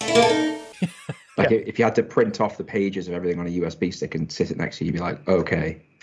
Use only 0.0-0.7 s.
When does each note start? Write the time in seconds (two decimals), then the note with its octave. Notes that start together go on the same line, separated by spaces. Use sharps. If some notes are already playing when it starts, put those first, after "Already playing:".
0.01 A3
0.08 E4
0.15 A#3
0.22 A4
0.29 D#4